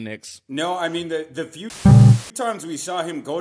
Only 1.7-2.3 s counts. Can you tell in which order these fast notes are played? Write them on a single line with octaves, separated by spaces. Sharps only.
G3 C#3 A#2